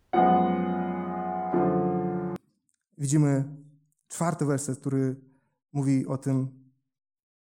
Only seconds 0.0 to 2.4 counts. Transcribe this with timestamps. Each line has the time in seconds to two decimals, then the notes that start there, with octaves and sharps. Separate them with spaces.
0.13 F#2 F3 G#3 B3 F#5
1.52 F#2 D3 F3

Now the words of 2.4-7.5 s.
widzimy czwarty werset, który mówi o tym,